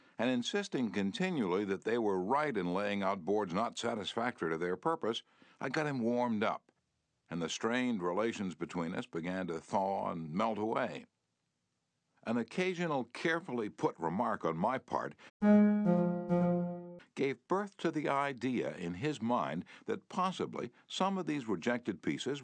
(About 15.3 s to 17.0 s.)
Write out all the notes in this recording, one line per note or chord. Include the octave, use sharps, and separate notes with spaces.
G#3
F3
F3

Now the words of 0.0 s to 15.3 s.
and insisting continually that they were right in laying out boards not satisfactory to their purpose, I got him warmed up, and the strained relations between us began to thaw and melt away. An occasional carefully put remark on my part